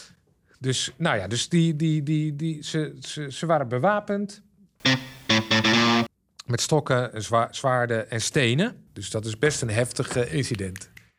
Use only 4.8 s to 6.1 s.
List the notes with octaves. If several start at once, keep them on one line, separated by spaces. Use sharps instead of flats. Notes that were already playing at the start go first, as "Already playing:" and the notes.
C3
A2
A2
A2
A#2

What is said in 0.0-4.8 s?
Dus, nou ja, dus die, die, die, die, ze, ze, ze waren bewapend